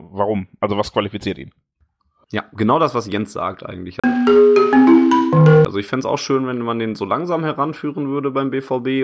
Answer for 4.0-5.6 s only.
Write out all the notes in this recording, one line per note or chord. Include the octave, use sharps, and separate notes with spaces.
B3
G#4
G4
C4
E4
B5
D#3
A#4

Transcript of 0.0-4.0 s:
Warum? Also was qualifiziert ihn? Ja, genau das, was Jens sagt eigentlich.